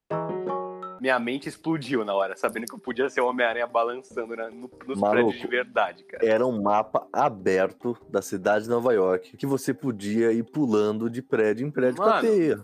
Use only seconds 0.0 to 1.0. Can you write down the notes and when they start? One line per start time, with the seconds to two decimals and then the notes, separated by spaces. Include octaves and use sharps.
0.10 E3 G#4 D#5 A#5 C#6 E6
0.29 F#3
0.47 F#3 A#4 C#5 G#5 C#6
0.83 E6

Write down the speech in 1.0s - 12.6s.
Minha mente explodiu na hora, sabendo que eu podia ser o Homem-Aranha balançando na- no, nos Maluco. prédios de verdade, cara. Era um mapa aberto da cidade de Nova York que você podia ir pulando de prédio em prédio com a Mano, teia.